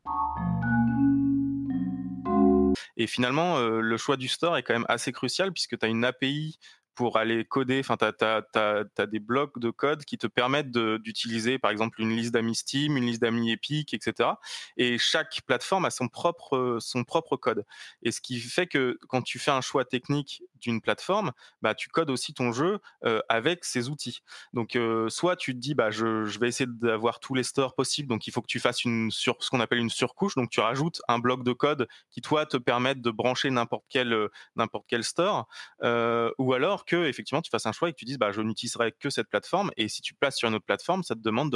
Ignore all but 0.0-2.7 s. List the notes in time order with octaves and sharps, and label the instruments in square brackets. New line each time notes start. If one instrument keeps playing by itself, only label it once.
[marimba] D2 A5 A#5 C#6 D#6
B2 F3 A3
A#3 G#5 F#6
C#4
F#3 C4
D2 G#3 C#4 F#4 F5 C6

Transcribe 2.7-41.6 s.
Et finalement, euh, le choix du store est quand même assez crucial puisque tu as une API pour aller coder. Enfin, tu as, as, des blocs de code qui te permettent d'utiliser, par exemple, une liste d'amis Steam, une liste d'amis Epic, etc. Et chaque plateforme a son propre, son propre code. Et ce qui fait que quand tu fais un choix technique d'une plateforme, bah, tu codes aussi ton jeu euh, avec ces outils. Donc, euh, soit tu te dis, bah, je, je vais essayer d'avoir tous les stores possibles, donc il faut que tu fasses une sur, ce qu'on appelle une surcouche, donc tu rajoutes un bloc de code qui, toi, te permette de brancher n'importe quel, euh, quel store, ou alors que, effectivement, tu fasses un choix et que tu dises, bah, je n'utiliserai que cette plateforme, et si tu places sur une autre plateforme, ça te demande de